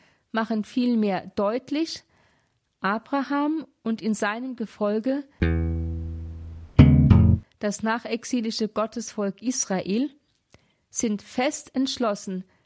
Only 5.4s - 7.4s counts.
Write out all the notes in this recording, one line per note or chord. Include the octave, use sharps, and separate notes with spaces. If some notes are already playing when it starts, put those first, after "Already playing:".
E2
D#2 C#3 G#3 B3
F1 F2 A2 C#3